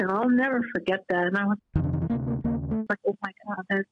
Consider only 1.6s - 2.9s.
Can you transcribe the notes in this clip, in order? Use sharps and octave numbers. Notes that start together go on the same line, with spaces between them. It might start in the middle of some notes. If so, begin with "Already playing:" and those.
F2 C3 D#3
D3
D#3
E3
D2 C3 A#3
A#3
D#2 C#3 A#3
A3